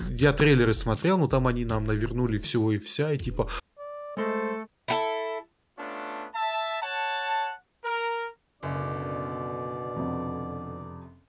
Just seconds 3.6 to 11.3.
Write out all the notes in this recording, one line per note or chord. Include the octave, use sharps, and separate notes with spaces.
D5
G#3 A3 A4 C5 C6
E4 G4 A4
A3 B3 C#4 D4 F4
E5 A5
C#5 F#5 A5
A#4
F#1 F#2 B2 D3 D5
F2 C3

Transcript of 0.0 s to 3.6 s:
я трейлеры смотрел, но там они нам навернули всего и вся, и типа,